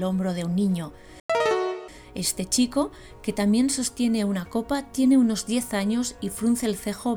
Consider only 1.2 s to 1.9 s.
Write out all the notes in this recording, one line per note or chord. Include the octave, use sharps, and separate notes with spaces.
E5
A#4
D#5
A4
F#4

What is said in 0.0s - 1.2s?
hombro de un niño.